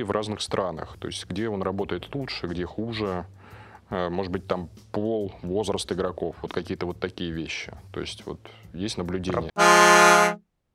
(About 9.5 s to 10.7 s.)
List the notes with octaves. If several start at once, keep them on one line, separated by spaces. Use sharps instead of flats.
F3 G#3 F4